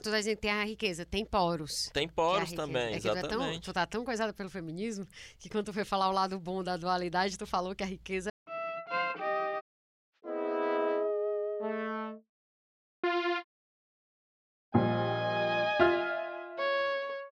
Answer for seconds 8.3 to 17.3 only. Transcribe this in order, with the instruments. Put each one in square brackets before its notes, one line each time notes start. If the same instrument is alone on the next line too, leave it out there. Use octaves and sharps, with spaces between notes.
[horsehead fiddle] E5
C5 F5
G4 D#5
[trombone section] B3 C4 E4 [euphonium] G#4 [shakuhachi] D#5
[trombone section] A3
[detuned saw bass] F4
[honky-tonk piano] A#1 A#2 G3 [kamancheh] D#5 G#5
[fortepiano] F4 [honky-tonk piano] E5 F6
[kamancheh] C#5